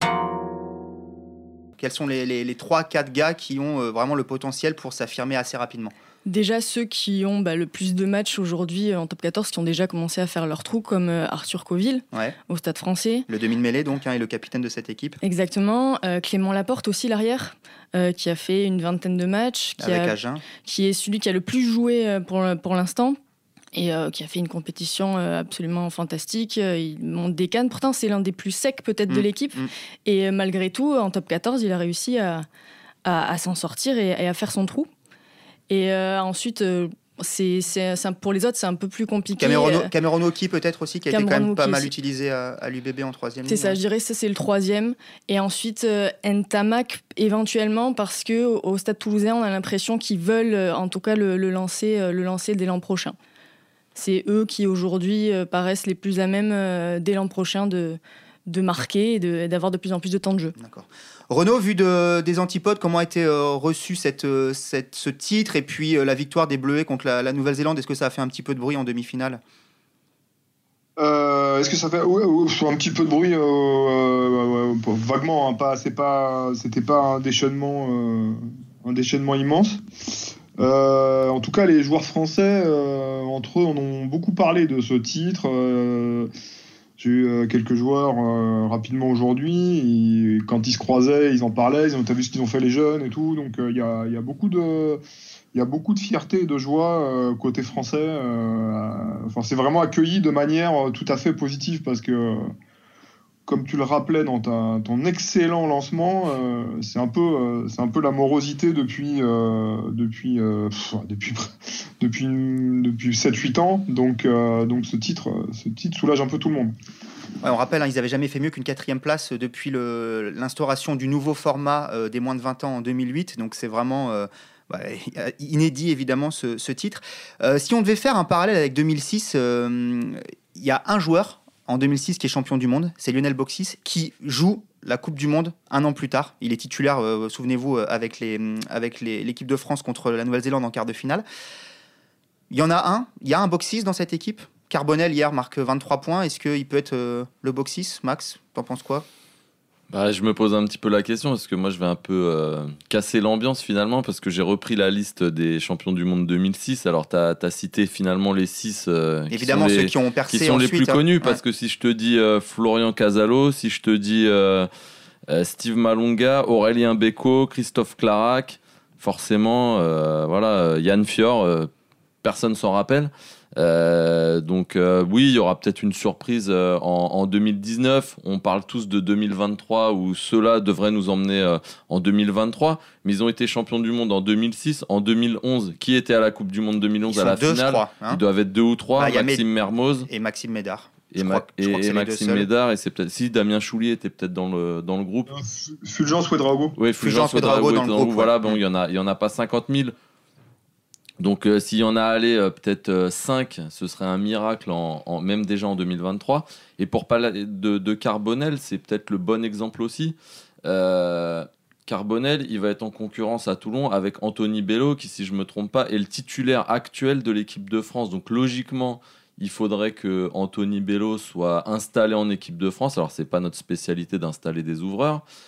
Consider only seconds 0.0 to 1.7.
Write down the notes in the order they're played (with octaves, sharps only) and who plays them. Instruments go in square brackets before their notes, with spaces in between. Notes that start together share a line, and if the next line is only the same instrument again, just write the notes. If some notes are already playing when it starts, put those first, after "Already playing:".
[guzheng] E2 F3 F#3 A#3 F#5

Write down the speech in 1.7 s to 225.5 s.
Quels sont les, les, les 3-4 gars qui ont vraiment le potentiel pour s'affirmer assez rapidement? Déjà ceux qui ont bah, le plus de matchs aujourd'hui euh, en top 14, qui ont déjà commencé à faire leur trou, comme euh, Arthur Coville au Stade français. Le demi-mêlée donc, hein, et le capitaine de cette équipe. Exactement. Euh, Clément Laporte aussi, l'arrière, qui a fait une vingtaine de matchs. Qui, Avec qui est celui qui a le plus joué pour, pour l'instant et qui a fait une compétition absolument fantastique. il monte des cannes. Pourtant, c'est l'un des plus secs peut-être de mm. l'équipe. Mm. Et malgré tout, en top 14, il a réussi à, à, s'en sortir et, à faire son trou. Et euh, ensuite, euh, c'est, pour les autres, c'est un peu plus compliqué. Cameron, Oki peut-être aussi, qui a été quand même pas mal utilisé à, l'UBB en troisième. C'est ça, je dirais ça c'est le troisième. Et ensuite, euh, Ntamak éventuellement, parce que au, Stade Toulousain, on a l'impression qu'ils veulent, en tout cas, le, lancer, le lancer dès l'an prochain. C'est eux qui aujourd'hui paraissent les plus à même dès l'an prochain de, de marquer et d'avoir de, plus en plus de temps de jeu. D'accord. Renaud, vu de, des antipodes, comment a été euh, reçu cette, euh, cette, ce titre et puis euh, la victoire des Bleuets contre la, Nouvelle-Zélande Est-ce que ça a fait un petit peu de bruit en demi-finale? Est-ce que ça fait un petit peu de bruit vaguement hein, pas c'est pas c'était pas un déchaînement un déchaînement immense. en tout cas, les joueurs français entre eux en ont beaucoup parlé de ce titre. J'ai eu euh, quelques joueurs euh, rapidement aujourd'hui. Quand ils se croisaient, ils en parlaient. Ils ont vu ce qu'ils ont fait les jeunes et tout. Donc euh, il y, a, y, a, beaucoup de y a beaucoup de fierté et de joie côté français. enfin, c'est vraiment accueilli de manière tout à fait positive parce que comme tu le rappelais dans ton excellent lancement, euh, c'est un peu, euh, c'est un peu la morosité depuis, euh, depuis, depuis, depuis, depuis 7-8 ans. Donc, donc ce titre, ce titre soulage un peu tout le monde. on rappelle, hein, ils n'avaient jamais fait mieux qu'une quatrième place depuis l'instauration du nouveau format des moins de 20 ans en 2008. Donc c'est vraiment inédit évidemment ce, titre. si on devait faire un parallèle avec 2006, il y a un joueur en 2006 qui est champion du monde, c'est Lionel Boxis, qui joue la Coupe du Monde un an plus tard. Il est titulaire, euh, souvenez-vous, euh, avec l'équipe avec de France contre la Nouvelle-Zélande en quart de finale. Il y en a un, il y a un Boxis dans cette équipe? Carbonel hier marque 23 points. Est-ce qu'il peut être euh, le Boxis? Max, t'en penses quoi? Bah, je me pose un petit peu la question parce que moi je vais un peu euh, casser l'ambiance finalement parce que j'ai repris la liste des champions du monde 2006. Alors tu as, cité finalement les six euh, Évidemment ceux qui ont percé qui sont les plus hein. connus parce que si je te dis euh, Florian Casalo, si je te dis Steve Malonga, Aurélien Beko, Christophe Clarac, forcément voilà Yann Fior, personne s'en rappelle. Euh, donc euh, oui, il y aura peut-être une surprise euh, en, 2019. On parle tous de 2023 où cela devrait nous emmener en 2023. Mais ils ont été champions du monde en 2006, en 2011. Qui était à la Coupe du Monde 2011 à la finale? hein. Ils doivent être deux ou trois. Bah, Maxime Mermoz et Maxime Médard. Et, Maxime Médard et c'est peut-être si Damien Choulier était peut-être dans le dans le groupe. Fulgence Ouedraogo. Oui, Fulgence Ouedraogo dans, le groupe. Voilà, bon, il y en a il y en a pas 50 000. Donc euh, s'il y en a allé euh, peut-être 5, euh, ce serait un miracle, en, même déjà en 2023. Et pour parler de, Carbonel, c'est peut-être le bon exemple aussi. Carbonel, il va être en concurrence à Toulon avec Anthony Bello, qui, si je ne me trompe pas, est le titulaire actuel de l'équipe de France. Donc logiquement, il faudrait que Anthony Bello soit installé en équipe de France. Alors c'est pas notre spécialité d'installer des ouvreurs,